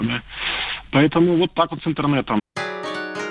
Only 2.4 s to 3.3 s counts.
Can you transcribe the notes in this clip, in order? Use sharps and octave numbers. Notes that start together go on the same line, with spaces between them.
F#3 E4 G4 G#4 B4 D5
D#4 C#5 D5
F#5
G#3 F4 A#4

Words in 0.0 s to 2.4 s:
Да? Поэтому вот так вот с интернетом.